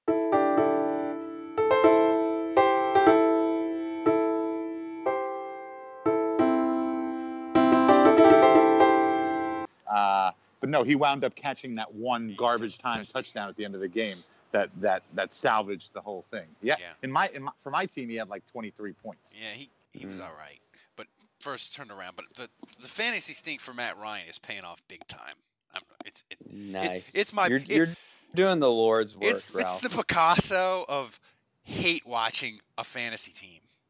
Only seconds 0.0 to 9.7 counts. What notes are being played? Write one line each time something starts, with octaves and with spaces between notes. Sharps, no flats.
E4 A4
D4 G4
E4 A4
A4
C5
E4 A4
G4 C5
G4
E4 A4
E4 A4
G4 C5
E4 A4
C4 E4
C4 E4
C4 E4
D4 G4
E4 A4
E4 A4
G4
E4 A4
G4 C5
E4 A4
G4 C5